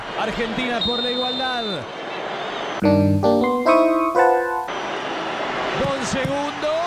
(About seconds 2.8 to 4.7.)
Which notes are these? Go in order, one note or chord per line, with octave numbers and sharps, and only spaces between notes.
G2 D#3 D4
A#3 D4 G4
B3 C6
D#4 E4 C5 E5 C#6 D#6
F4 B4 C5 F#5 A5